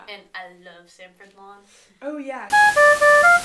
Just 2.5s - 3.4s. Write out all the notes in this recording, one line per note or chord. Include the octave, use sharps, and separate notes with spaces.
G#5
D5
D5
F5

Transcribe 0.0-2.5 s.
And I love Samford Lawn. Oh yeah.